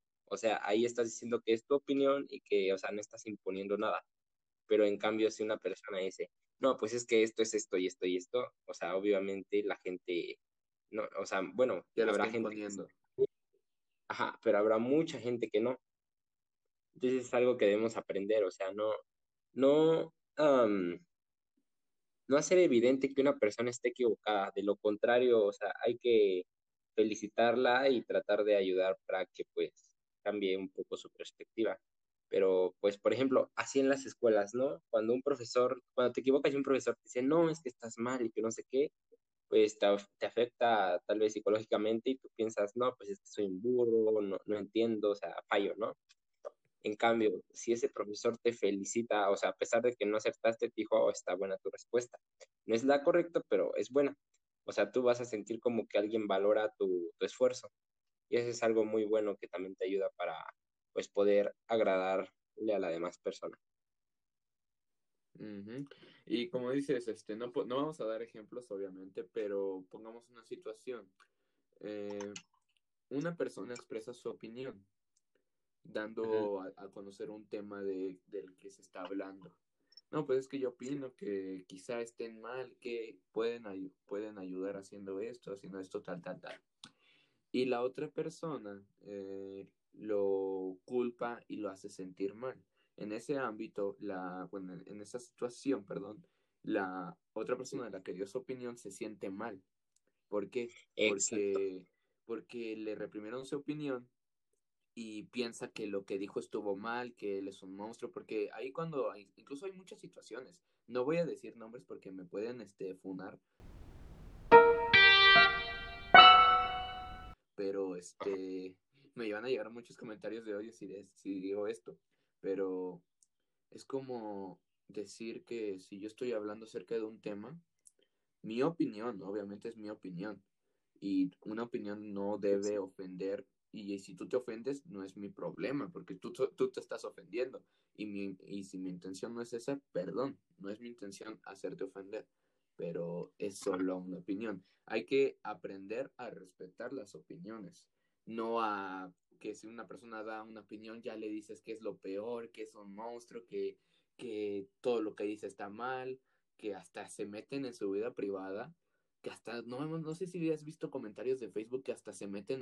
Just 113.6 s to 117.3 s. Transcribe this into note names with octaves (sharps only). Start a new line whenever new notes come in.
A#4 E5
G4
F5
F#5 E6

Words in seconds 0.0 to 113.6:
o sea, ahí estás diciendo que es tu opinión y que, o sea, no estás imponiendo nada pero en cambio si una persona dice, no, pues es que esto es esto y esto y esto, o sea, obviamente la gente, no, o sea, bueno, ya habrá gente poniendo. ajá, pero habrá mucha gente que no. Entonces es algo que debemos aprender, o sea, no, no, no hacer evidente que una persona esté equivocada, de lo contrario, o sea, hay que felicitarla y tratar de ayudar para que pues cambie un poco su perspectiva. Pero, pues, por ejemplo, así en las escuelas, ¿no? Cuando un profesor, cuando te equivocas y un profesor te dice, no, es que estás mal y que no sé qué, pues te, afecta tal vez psicológicamente y tú piensas, no, pues es que soy un burro, no, no entiendo, o sea, fallo, ¿no? En cambio, si ese profesor te felicita, o sea, a pesar de que no acertaste, te dijo, oh, está buena tu respuesta. No es la correcta, pero es buena. O sea, tú vas a sentir como que alguien valora tu, esfuerzo. Y eso es algo muy bueno que también te ayuda para, pues poder agradarle a la demás persona. Y como dices, este, no, no vamos a dar ejemplos, obviamente, pero pongamos una situación. Eh, una persona expresa su opinión, dando a, conocer un tema de, del que se está hablando. No, pues es que yo opino que quizá estén mal, que pueden, pueden ayudar haciendo esto, haciendo esto, tal, tal, tal. Y la otra persona eh, lo culpa y lo hace sentir mal. En ese ámbito, la, bueno, en esa situación, perdón, la otra persona de la que dio su opinión se siente mal. ¿Por qué? Porque, porque le reprimieron su opinión y piensa que lo que dijo estuvo mal, que él es un monstruo, porque ahí cuando, incluso hay muchas situaciones, no voy a decir nombres porque me pueden, este, funar,